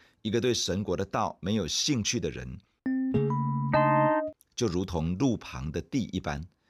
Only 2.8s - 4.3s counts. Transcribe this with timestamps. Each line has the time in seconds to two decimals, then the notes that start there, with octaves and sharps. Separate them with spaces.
2.86 C4
3.14 C#3 A3 A#3 G#4
3.30 B5
3.74 D4 D#4 D#5 A5 C6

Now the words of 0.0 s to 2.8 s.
一个对神国的道没有兴趣的人，